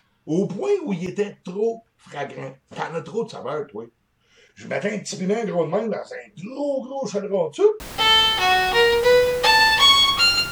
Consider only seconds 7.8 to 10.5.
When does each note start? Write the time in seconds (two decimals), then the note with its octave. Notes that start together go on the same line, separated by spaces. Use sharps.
7.98 A4
8.40 F#4
8.73 A#4
9.04 B4
9.44 A5
9.80 C#6
10.19 F6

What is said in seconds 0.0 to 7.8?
au point où il était trop fragrant. T'en as trop de saveur, toi. Je mettais un petit piment gros de même dans un gros, gros chaudron dessus.